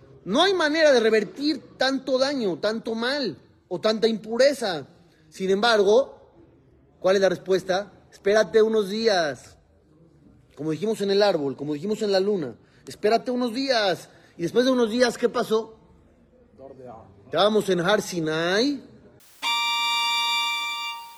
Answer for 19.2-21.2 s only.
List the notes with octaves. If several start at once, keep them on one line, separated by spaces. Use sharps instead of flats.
A#5 D6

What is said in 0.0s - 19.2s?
No hay manera de revertir tanto daño, tanto mal o tanta impureza. Sin embargo, ¿cuál es la respuesta? Espérate unos días. Como dijimos en el árbol, como dijimos en la luna. Espérate unos días. Y después de unos días, ¿qué pasó? Estábamos en Har Sinai,